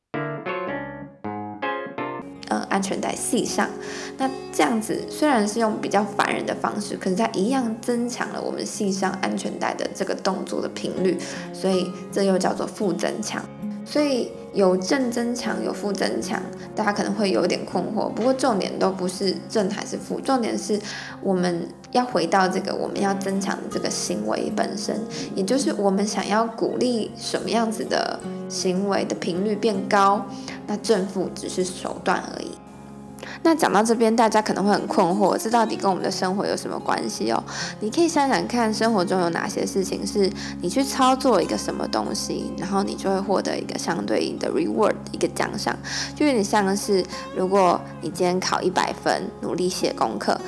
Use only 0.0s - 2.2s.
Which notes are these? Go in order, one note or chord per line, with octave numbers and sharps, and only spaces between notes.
D3 A#3 E4
F#3 F4 A4 C5 C#5
C#2 C#4 D4
G#2
C#4 F4 G#4 C5 G#5
C3 D4 F4 A4 A#4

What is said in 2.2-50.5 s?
呃，安全带系上，那这样子虽然是用比较烦人的方式，可是它一样增强了我们系上安全带的这个动作的频率，所以这又叫做负增强。所以有正增强，有负增强，大家可能会有点困惑。不过重点都不是正还是负，重点是我们要回到这个我们要增强的这个行为本身，也就是我们想要鼓励什么样子的行为的频率变高，那正负只是手段而已。那讲到这边，大家可能会很困惑，这到底跟我们的生活有什么关系哦？你可以想想看，生活中有哪些事情是 你去操作一个什么东西，然后你就会获得一个相对应的 reward，一个奖赏，就有点像是如果你今天考一百分，努力写功课，